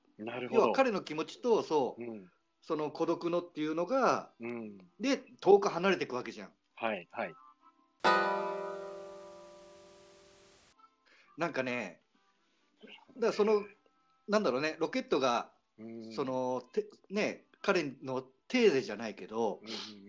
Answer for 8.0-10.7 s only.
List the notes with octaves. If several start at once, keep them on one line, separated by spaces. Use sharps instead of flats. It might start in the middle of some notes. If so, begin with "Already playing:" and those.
F3 G3 B4 D#5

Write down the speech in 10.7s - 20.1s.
なんかね、だからその、なんだろうね、ロケットが、うんそ、の、てね、彼のテーゼじゃないけど、